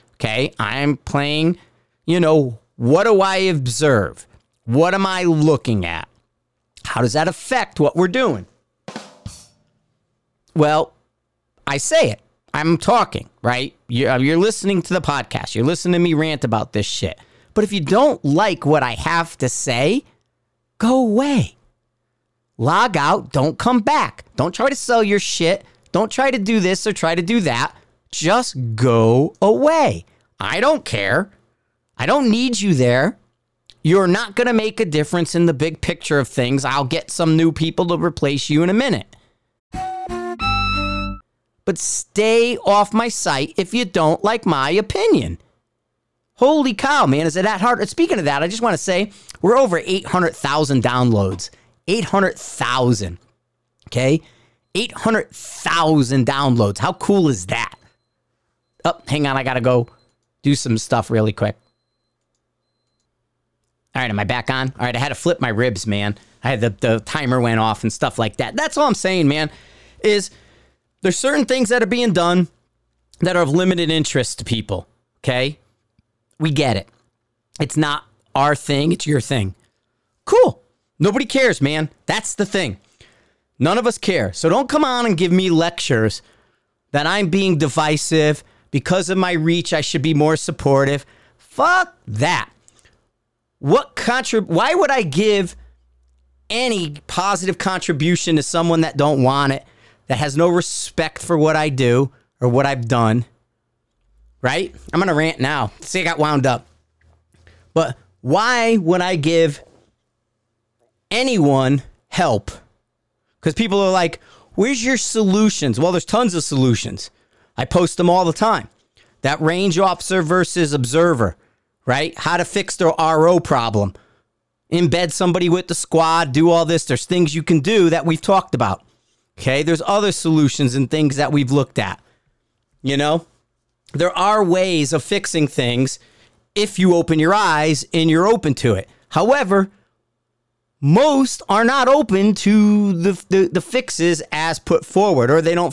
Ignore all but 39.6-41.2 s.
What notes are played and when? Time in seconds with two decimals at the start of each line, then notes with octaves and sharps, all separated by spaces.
39.74 F4 F#5
40.09 A#3 F4
40.41 G1 G3 G5 E6
40.73 D4